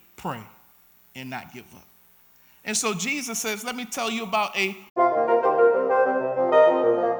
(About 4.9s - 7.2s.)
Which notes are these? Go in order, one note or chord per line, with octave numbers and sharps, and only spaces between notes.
C3 F4
D#3 A#3
C3 F4 A#4
D#3 A#3 G4 C5
C3 F4 A#4
G3 C4
C3 G4 C5
G3 C4
C3
F3 C4
C3 A#4 D#5
F3 C4
A#2
F3 A#3